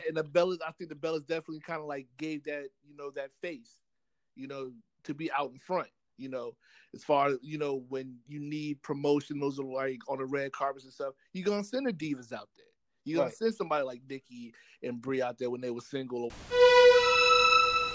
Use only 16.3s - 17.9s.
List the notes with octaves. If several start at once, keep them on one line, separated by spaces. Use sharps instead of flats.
B4
E6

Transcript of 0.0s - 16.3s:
and the Bellas, I think the Bellas definitely kind of like gave that, you know, that face, you know, to be out in front. You know, as far as you know, when you need promotion, those are like on the red carpets and stuff. You're gonna send the divas out there. You're gonna send somebody like Nikki and Brie out there when they were single or